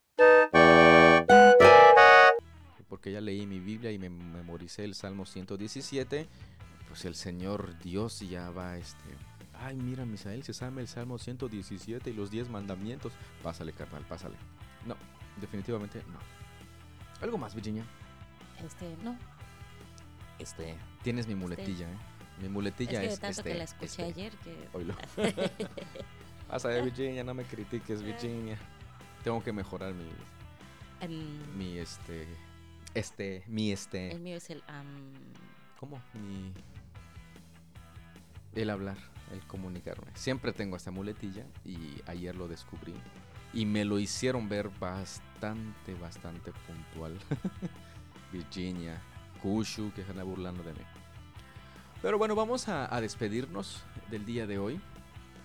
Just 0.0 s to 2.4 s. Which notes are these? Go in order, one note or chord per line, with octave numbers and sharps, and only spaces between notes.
D#4 B4 A5
E2 D5 G5 C#6
G#3 B4 F#5 F#6
A#4 C5 D5 E5 G#5
C#5 D#5 F#5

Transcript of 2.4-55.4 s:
porque ya leí mi Biblia y me memoricé el Salmo 117, pues el Señor Dios ya va este, ay, mira, Misael, se sabe el Salmo 117 y los 10 mandamientos. Pásale, carnal, pásale. No, definitivamente no. ¿Algo más, Virginia? Este, no. Este. Tienes mi muletilla, ¿eh? Mi muletilla es. que tanto este, que la escuché este. ayer que. Oílo. Pasa, Virginia, no me critiques, Virginia. Tengo que mejorar mi. Mi este. Este. Mi este. El mío es el. ¿Cómo? Mi. El hablar, el comunicarme. Siempre tengo esta muletilla y ayer lo descubrí. Y me lo hicieron ver bastante, bastante puntual. Virginia, Kushu, que se anda burlando de mí. Pero bueno, vamos a, despedirnos del día de hoy.